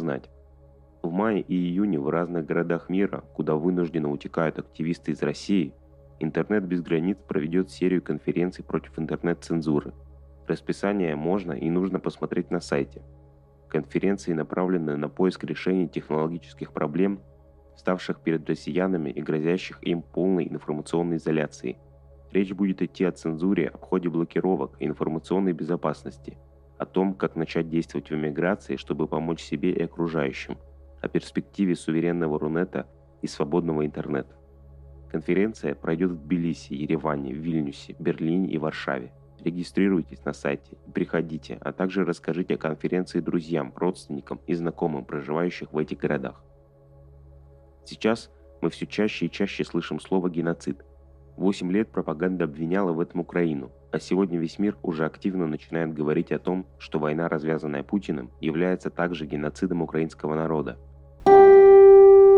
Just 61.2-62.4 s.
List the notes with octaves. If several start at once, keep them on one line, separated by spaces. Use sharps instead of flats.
G4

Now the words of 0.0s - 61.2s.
знать? В мае и июне в разных городах мира, куда вынужденно утекают активисты из России, Интернет без границ проведет серию конференций против интернет-цензуры. Расписание можно и нужно посмотреть на сайте. Конференции направлены на поиск решений технологических проблем, ставших перед россиянами и грозящих им полной информационной изоляцией. Речь будет идти о цензуре, обходе блокировок и информационной безопасности, о том, как начать действовать в эмиграции, чтобы помочь себе и окружающим, о перспективе суверенного Рунета и свободного интернета. Конференция пройдет в Тбилиси, Ереване, Вильнюсе, Берлине и Варшаве. Регистрируйтесь на сайте и приходите, а также расскажите о конференции друзьям, родственникам и знакомым, проживающих в этих городах. Сейчас мы все чаще и чаще слышим слово «геноцид». Восемь лет пропаганда обвиняла в этом Украину, а сегодня весь мир уже активно начинает говорить о том, что война, развязанная Путиным, является также геноцидом украинского народа–